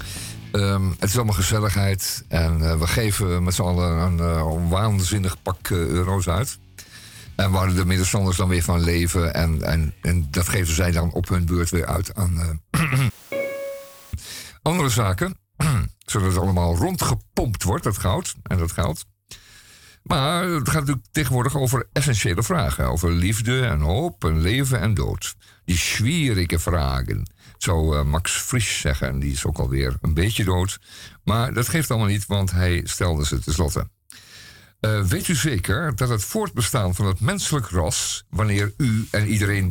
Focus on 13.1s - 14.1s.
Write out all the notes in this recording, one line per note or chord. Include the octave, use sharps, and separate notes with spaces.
C#5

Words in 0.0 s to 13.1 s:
Ehm, het is allemaal gezelligheid en eh, we geven met z'n allen een, eh, waanzinnig pak euro's uit. En waar de middenstanders dan weer van leven. En, en, en dat geven zij dan op hun beurt weer uit aan